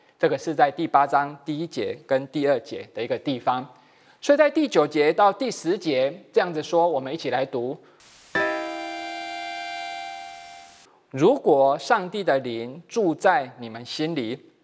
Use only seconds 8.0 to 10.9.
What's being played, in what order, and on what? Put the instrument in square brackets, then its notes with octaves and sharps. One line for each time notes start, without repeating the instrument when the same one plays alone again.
[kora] E4 [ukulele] G4 D#5 [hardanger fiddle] F5 G5 [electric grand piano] A6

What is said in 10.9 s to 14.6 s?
如果上帝的灵住在你们心里，